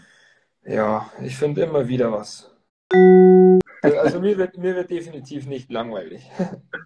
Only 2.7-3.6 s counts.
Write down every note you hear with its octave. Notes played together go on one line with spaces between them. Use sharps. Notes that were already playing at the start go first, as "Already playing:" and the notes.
F#3 F#4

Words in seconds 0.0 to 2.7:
ja, ich finde immer wieder was.